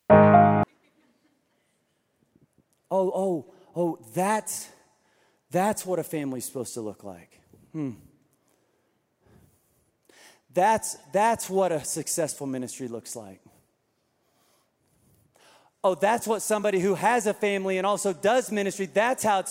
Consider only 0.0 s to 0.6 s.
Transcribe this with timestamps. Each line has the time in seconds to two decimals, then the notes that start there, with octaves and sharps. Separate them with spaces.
0.10 G#2 D#3 G#3 D#5
0.33 F5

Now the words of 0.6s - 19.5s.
oh, oh, oh, that's, that's what a family's supposed to look like. Hmm. That's, that's what a successful ministry looks like. Oh, that's what somebody who has a family and also does ministry, that's how it's